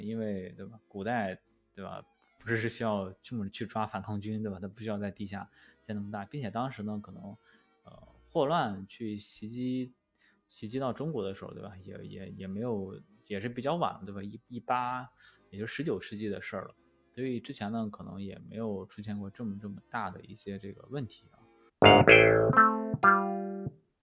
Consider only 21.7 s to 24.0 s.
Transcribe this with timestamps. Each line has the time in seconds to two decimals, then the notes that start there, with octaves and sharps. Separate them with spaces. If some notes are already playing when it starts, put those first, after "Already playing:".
21.82 G1 D2 G#2 F5 F#5
22.08 A1 E4 G#4 A4 C5 G5
22.53 A3 C4
23.03 G3 F4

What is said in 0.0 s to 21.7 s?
因为对吧，古代对吧，不是需要这么去抓反抗军对吧？它不需要在地下建那么大，并且当时呢，可能呃霍乱去袭击袭击到中国的时候对吧，也也也没有，也是比较晚了对吧？一一八也就十九世纪的事儿了，所以之前呢可能也没有出现过这么这么大的一些这个问题啊，